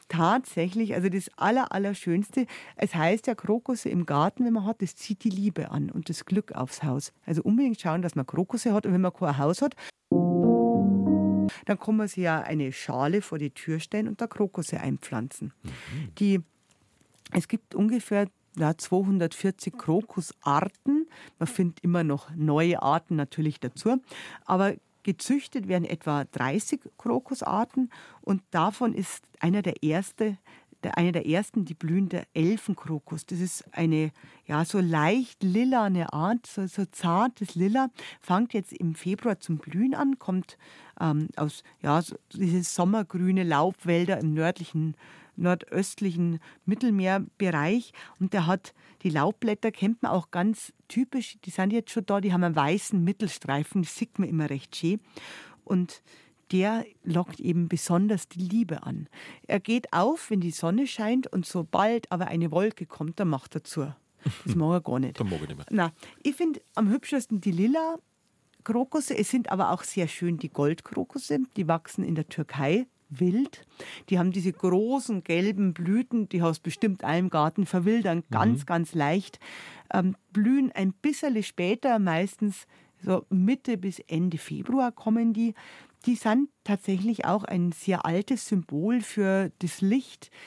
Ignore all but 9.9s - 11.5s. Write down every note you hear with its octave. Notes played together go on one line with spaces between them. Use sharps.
F3
A#3
G2
D#4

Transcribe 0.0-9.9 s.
Tatsächlich. Also das Aller, Allerschönste. Es heißt ja, Krokusse im Garten, wenn man hat, das zieht die Liebe an und das Glück aufs Haus. Also unbedingt schauen, dass man Krokusse hat. Und wenn man kein Haus hat,